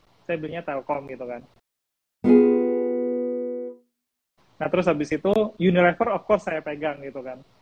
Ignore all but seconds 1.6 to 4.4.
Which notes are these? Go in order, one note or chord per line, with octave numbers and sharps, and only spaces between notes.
B3 F4 G4 G#4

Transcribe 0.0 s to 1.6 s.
Saya belinya Telkom gitu kan.